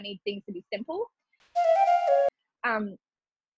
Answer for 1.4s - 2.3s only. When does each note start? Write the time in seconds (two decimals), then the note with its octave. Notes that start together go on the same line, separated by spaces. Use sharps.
1.56 F5
1.64 E5
1.76 G5
1.86 F5
2.08 C#5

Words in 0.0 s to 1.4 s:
I need things to be simple.